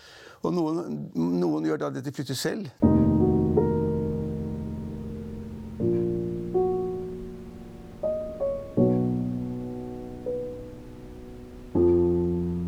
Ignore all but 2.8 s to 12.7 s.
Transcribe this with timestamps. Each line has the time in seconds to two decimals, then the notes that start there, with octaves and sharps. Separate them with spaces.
2.82 F1 D#2 D#3 D#4
3.20 F#4
3.57 A#4
5.80 A#1 A#2 F3
6.54 F#4
8.03 D#5
8.40 C#5
8.77 B1 B2 F#3 C#5
10.26 B4
11.75 F2 F3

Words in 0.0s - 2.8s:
og noen, noen, gjør da det de flytter selv.